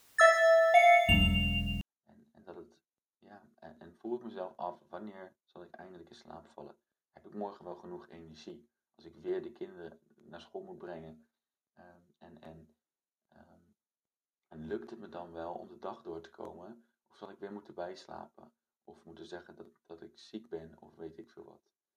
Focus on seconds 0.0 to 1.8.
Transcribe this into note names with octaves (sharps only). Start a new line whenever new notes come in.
E5 E6 A6
F5 C#7
E1 F#3 F7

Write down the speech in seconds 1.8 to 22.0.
En, en dat het ja, en, voel ik mezelf af, wanneer zal ik eindelijk in slaap vallen? Heb ik morgen wel genoeg energie? Als ik weer de kinderen naar school moet brengen. Um, en, en, um, en lukt het me dan wel om de dag door te komen? Of zal ik weer moeten bijslapen? Of moeten zeggen dat, dat ik ziek ben of weet ik veel wat?